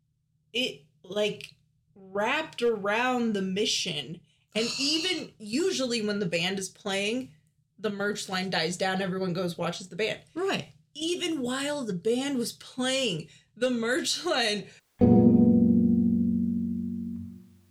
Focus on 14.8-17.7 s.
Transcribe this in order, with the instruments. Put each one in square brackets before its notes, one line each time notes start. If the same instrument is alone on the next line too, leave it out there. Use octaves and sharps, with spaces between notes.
[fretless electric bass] F#2 A#2 G#3 B3